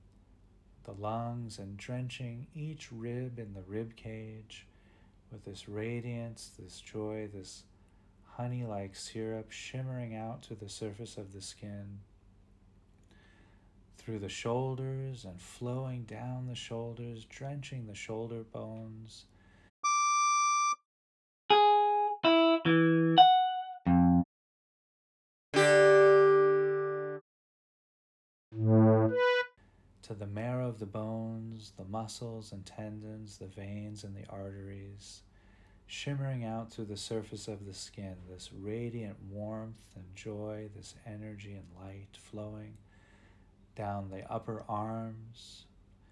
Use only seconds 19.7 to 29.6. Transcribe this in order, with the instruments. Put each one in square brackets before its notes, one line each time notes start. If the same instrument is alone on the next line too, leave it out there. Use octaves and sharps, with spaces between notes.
[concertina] D6
[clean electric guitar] G#4
E4
E3
F#5
F2
[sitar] D3 G4
[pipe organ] A2
B4